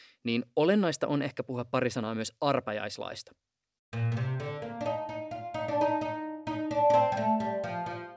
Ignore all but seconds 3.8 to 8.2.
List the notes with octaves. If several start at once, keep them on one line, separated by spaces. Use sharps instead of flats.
A#2
A#2
C3
D3
A#3
D4
D#4
D#4
F4
D#4
D4
D#4
D#4
D#4
D4
D4
C4
G3
A3
G3
F3
F3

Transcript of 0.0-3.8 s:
niin olennaista on ehkä puhua pari sanaa myös arpajaislaista.